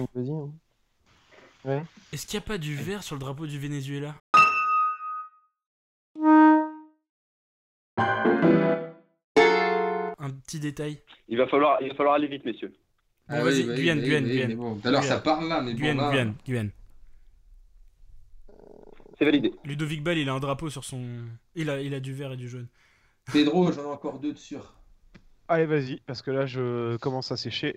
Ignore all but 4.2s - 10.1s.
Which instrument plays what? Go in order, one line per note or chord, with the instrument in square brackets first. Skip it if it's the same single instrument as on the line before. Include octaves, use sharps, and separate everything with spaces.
[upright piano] D#6 E7
[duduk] D#4
[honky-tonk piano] A1 G5 C6 F#6 G6
A3 A#3 C#4 F4
E3 F3 G3 B3 C#4 E4
[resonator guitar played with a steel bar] F#3 F4 G#4 A4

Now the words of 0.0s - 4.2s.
donc vas-y. hein. Ouais. Est-ce qu'il n'y a pas du vert sur le drapeau du Venezuela?